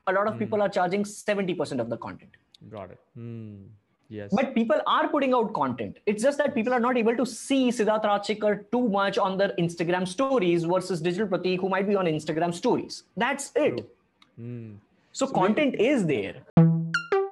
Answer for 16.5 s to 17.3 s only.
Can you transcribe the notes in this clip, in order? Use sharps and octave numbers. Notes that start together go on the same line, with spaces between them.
E3
F6
G4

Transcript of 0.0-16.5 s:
A lot of mm. people are charging 70% of the content. Got it. Mm. yes. But people are putting out content. It's just that people are not able to see siddharth rajsekar too much on their instagram stories versus digital pratik who might be on instagram stories. That's it. Hmm. so, so, content we, is there.